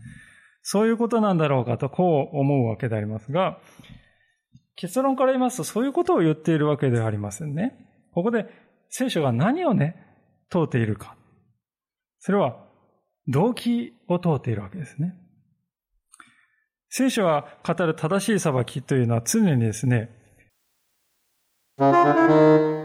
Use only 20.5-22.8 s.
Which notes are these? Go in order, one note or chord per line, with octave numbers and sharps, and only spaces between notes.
C#3
F4
D3
E4
D#3